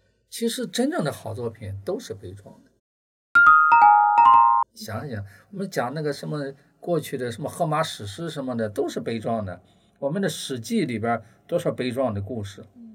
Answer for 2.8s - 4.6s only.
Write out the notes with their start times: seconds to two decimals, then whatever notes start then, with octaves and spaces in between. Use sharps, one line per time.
3.35 F6
3.47 D#6
3.72 A#5
3.82 G#5
4.18 A#5
4.25 C6
4.34 A#5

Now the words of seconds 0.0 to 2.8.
其实真正的好作品都是悲壮的。